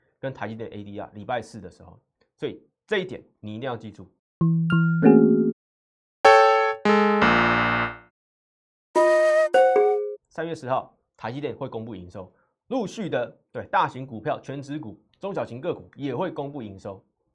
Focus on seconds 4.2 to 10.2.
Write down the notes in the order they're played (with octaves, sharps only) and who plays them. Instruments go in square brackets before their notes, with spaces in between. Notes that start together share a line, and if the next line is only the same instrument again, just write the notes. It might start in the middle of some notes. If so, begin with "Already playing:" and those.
[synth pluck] E3
E3 F6
A3 A#3 C4 C#4 F#4 G#4
[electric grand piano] A4 C#5 G5
G#3 A4
A#1 A#2
[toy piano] F4 [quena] D#5
[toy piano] C5 [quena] F#5
[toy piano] G#4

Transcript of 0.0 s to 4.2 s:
跟台积电 ADR，礼拜四的时候，所以这一点你一定要记住。